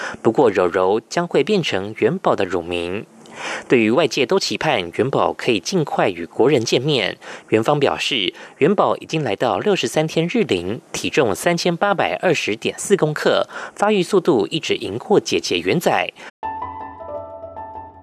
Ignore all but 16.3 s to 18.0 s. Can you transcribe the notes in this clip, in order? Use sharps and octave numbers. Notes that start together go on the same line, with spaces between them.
A5
B5
A5
E5
D5
E5
E5
A5
A5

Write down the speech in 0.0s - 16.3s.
不过柔柔将会变成元宝的乳名。对于外界都期盼元宝可以尽快与国人见面，元方表示，元宝已经来到六十三天日龄，体重三千八百二十点四公克，发育速度一直赢过姐姐元仔。